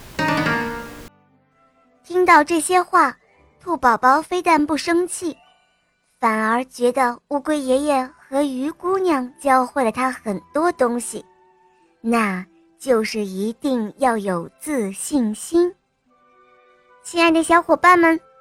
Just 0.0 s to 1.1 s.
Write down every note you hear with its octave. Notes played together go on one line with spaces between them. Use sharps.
D#4
D4
B3
A#3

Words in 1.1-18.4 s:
听到这些话，兔宝宝非但不生气，反而觉得乌龟爷爷和鱼姑娘教会了他很多东西，那就是一定要有自信心。亲爱的小伙伴们，